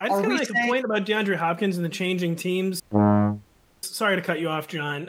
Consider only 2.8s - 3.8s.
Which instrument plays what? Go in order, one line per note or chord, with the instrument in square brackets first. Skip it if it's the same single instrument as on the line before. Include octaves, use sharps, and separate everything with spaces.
[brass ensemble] G#2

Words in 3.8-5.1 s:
Sorry to cut you off, John.